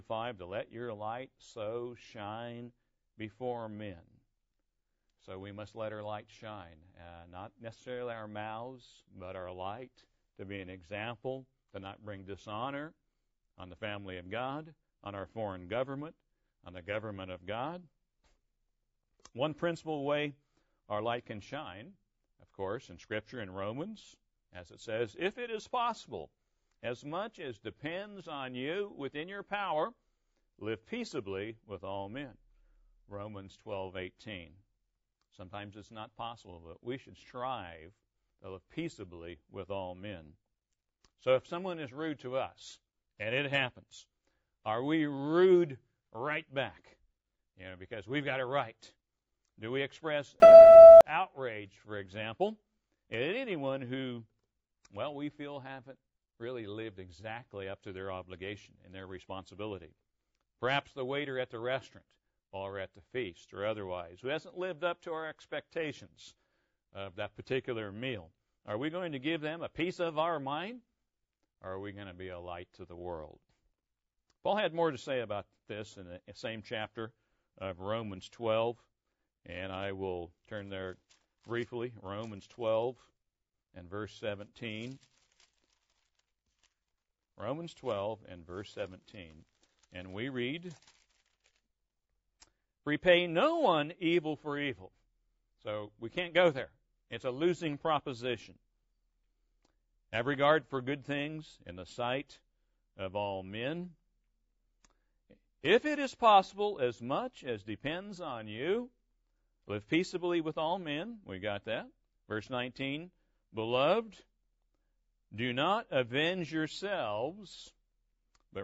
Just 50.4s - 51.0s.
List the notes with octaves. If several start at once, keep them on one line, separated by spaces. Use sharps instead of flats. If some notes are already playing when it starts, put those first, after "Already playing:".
E5